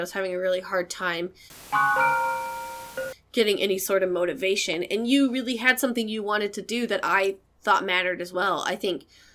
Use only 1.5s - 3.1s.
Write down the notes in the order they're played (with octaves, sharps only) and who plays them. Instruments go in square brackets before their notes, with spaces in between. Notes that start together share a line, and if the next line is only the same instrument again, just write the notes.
[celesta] G#5 C6 C#6 D#6 F#6
C5 A#5 F6 D7
C5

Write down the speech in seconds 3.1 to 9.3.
getting any sort of motivation. And you really had something you wanted to do that I thought mattered as well. I think